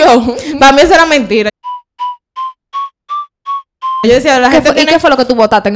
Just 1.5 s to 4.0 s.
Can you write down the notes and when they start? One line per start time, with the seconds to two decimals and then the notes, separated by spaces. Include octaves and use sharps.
1.64 B5
2.00 B5
2.36 C6
2.74 C#6
3.09 D6
3.46 C#6
3.82 C6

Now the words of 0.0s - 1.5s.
"Oh, Dios". Para mí eso era mentira.